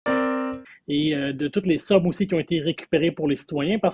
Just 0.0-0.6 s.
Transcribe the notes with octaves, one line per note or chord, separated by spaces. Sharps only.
C4 A#4 D5